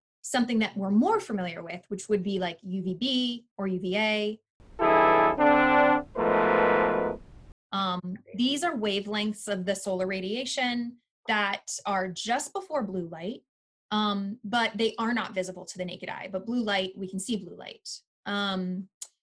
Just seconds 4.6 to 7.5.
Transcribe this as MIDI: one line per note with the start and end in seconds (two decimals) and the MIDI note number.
4.80 5.31 35
4.80 5.31 43
4.80 5.31 52
4.80 5.31 64
4.80 5.31 68
4.80 5.31 69
5.38 5.96 50
5.38 5.96 60
5.38 5.96 62
6.17 7.11 44
6.17 7.11 47
6.17 7.11 53
6.17 7.11 57
6.17 7.11 70
6.17 7.11 71